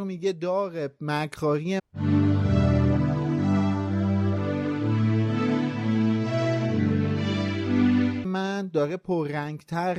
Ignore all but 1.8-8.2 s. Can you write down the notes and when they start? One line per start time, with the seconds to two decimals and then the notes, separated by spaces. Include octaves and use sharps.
1.92 G2 D3 A3 D4
2.39 E2 B2 G3 D4 E5
2.87 D3 B3 E4
3.34 G2 G3 D4 E5
3.81 G2 G3 E4
4.28 D3 B3 D4
4.76 A2 A3 E4
5.22 D3 B3 E4 A4
5.70 A2 A3 E4
6.17 B2 A3 E4 E5
6.65 G2 D3 A3
7.12 G2 G3 E4 D5
7.59 G2 G3 B3 D4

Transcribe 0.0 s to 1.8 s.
میگه داغ مرگخواری